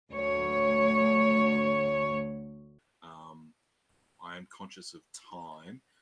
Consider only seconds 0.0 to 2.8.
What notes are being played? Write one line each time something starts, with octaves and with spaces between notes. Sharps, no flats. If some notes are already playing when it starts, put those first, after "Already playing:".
D2 C#5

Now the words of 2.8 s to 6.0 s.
Um, I am conscious of time.